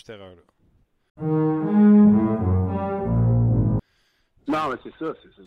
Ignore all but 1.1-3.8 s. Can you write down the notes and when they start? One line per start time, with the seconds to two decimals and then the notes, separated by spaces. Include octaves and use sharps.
1.21 D#3
1.67 G#3
2.10 A2
2.42 F#2
2.73 G3
3.05 A#1
3.47 G#1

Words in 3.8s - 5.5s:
Non, mais c'est ça.